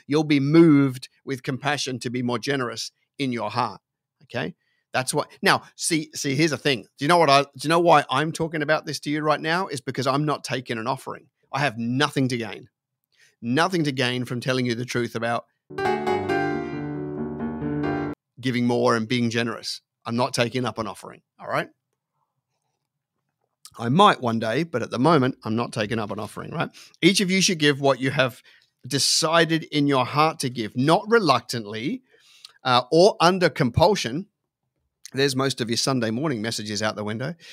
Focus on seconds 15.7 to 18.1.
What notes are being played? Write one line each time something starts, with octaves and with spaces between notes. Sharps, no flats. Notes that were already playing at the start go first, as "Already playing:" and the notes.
Already playing: D3 F#3
G4
A3 F#4 G#4
G2 F#4 G#4
D3 F4 G4
D#2
D3
F#3
D#2
D#2
D3
F#1 F4 G4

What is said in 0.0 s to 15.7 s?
you'll be moved with compassion to be more generous in your heart okay that's what now see see here's the thing do you know what i do you know why i'm talking about this to you right now is because i'm not taking an offering I have nothing to gain. Nothing to gain from telling you the truth about